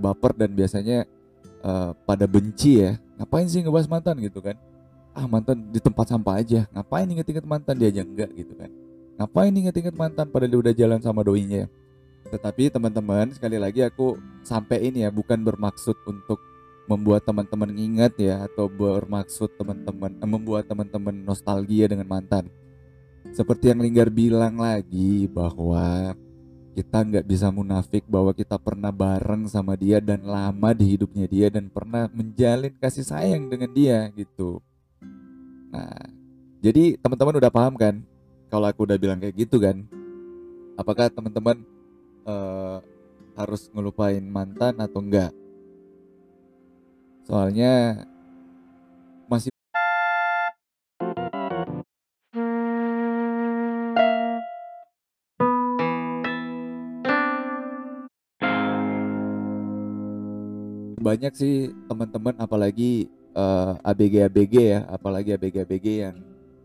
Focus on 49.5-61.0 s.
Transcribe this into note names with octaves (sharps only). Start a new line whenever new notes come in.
F5 A5
F3 A3 C4 F4 F#4
F2 B2 F4 A#4 F5
G3 C#4 E5 F5 B5
E2 F3 F4 A#4 C#5 F#5
F2 B2 D3
A#3
E5 F5
B3
E3
E5 A6
C4 D4
G#2 C4 F5